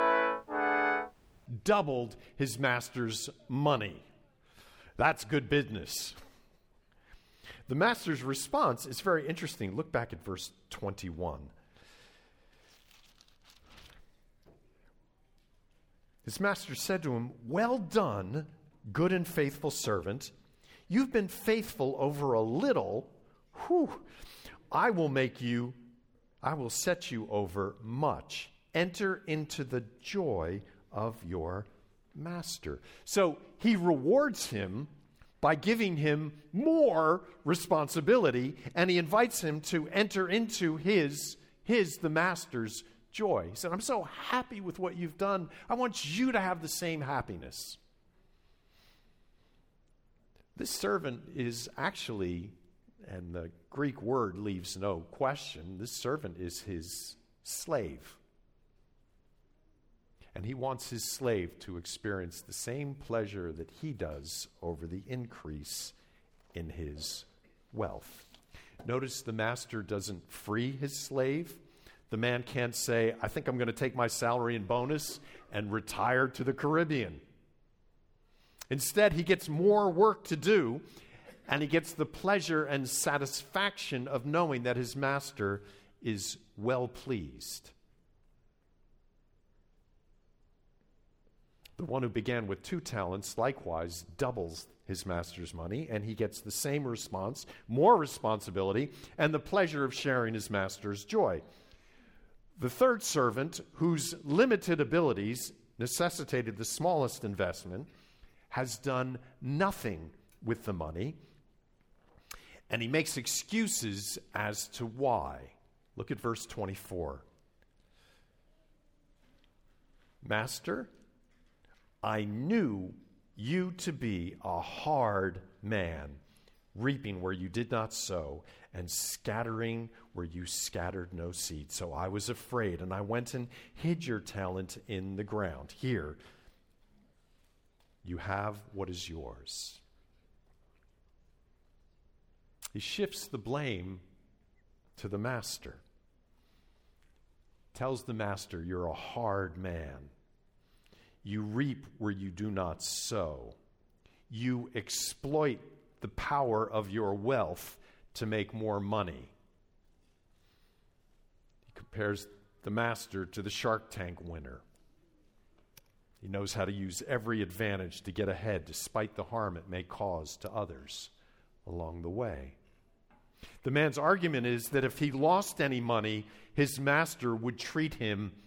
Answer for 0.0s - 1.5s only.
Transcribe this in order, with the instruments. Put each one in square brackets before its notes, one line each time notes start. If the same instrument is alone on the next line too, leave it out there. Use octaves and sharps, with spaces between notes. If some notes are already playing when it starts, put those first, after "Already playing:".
Already playing: [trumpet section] A3 C#4 E4 B4
A3 D4 G#4 B4 F#5